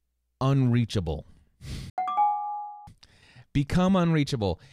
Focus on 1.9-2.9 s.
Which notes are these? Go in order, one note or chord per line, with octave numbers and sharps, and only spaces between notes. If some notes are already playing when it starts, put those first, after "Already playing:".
F#5
D6
G#5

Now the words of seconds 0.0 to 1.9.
unreachable.